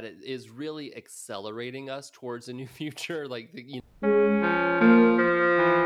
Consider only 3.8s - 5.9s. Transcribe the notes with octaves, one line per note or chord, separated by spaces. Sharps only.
G#3 C#4
F3
F3 A#3
F3
E3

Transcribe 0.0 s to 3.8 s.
it is really accelerating us towards a new future. Like the, you